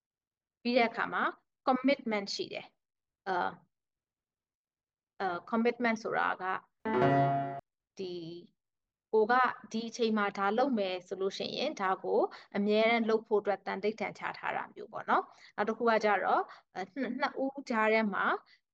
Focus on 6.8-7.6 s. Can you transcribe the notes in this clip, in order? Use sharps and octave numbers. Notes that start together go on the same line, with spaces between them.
A3
B2
C#3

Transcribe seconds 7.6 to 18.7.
ဒီကိုကဒီအချိန်မှာဒါလုပ်မယ်ဆိုလို့ရှိရင်ဒါကိုအမြဲတမ်းလုပ်ဖို့အတွက်တန်တိတ်တန်ချထားတာမျိုးပေါ့နော်နောက်တစ်ခုကကြတော့နှစ်ဦးကြားထဲမှာ